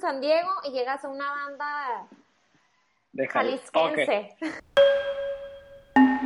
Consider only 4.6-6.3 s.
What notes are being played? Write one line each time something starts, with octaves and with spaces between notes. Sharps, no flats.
C#5
C4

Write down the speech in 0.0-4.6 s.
San Diego y llegas a una banda de Jalisquense.